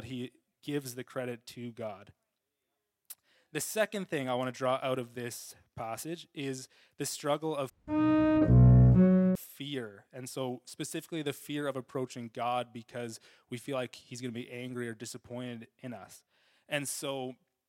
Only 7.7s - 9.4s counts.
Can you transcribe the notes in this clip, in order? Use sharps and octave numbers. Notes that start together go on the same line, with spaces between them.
D#4
B1
F#3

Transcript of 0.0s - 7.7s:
he gives the credit to God. The second thing I want to draw out of this passage is the struggle of